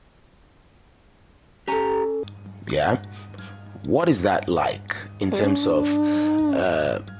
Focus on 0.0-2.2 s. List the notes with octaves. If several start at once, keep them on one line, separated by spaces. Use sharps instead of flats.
C#4 G4 A4 A#5